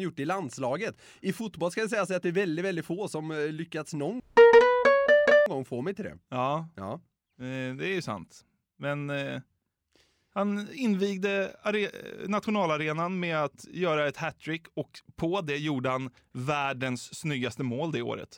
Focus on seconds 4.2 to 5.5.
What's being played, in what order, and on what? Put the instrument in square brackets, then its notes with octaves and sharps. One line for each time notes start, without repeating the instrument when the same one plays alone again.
[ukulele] A#4
A#4
B4
C#5
D5
C#5
D5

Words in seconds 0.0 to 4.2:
gjort i landslaget. I fotboll ska jag säga att det är väldigt, väldigt få som eh, lyckats någon